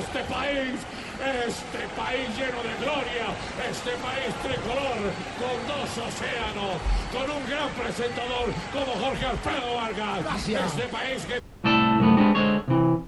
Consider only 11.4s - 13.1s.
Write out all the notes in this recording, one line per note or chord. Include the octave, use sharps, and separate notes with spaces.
C2 A2 A3 A4 D5 A5
C2 F#2 A3 B3
G#3 B3 C4 D4 G4
D3 G#3 C5 C#5
C3 E3